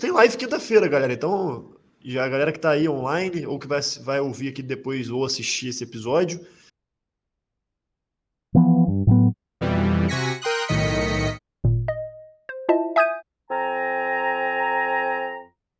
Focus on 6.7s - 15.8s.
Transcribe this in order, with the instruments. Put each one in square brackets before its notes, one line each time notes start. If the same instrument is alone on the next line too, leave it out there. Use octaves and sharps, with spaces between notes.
[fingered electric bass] E3 F3 B3
G2
A2 F#3 B3
[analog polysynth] F2 B2 E3 G3
C3 F#4 G#5 A#6 B6 C#7
A#4 G5 C6 D#6 F#6
B1 A2 D#3 D#5 B6 C#7
[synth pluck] G#1 A#2
D#5
C5
E4 F4 C5 D#5 E5 A5
E5 G#5 D#6 G6 G#6 D#7
[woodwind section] F2 C4 G#5 A#5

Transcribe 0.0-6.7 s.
Tem live quinta-feira, galera. Então, já a galera que tá aí online ou que vai, vai ouvir aqui depois ou assistir esse episódio,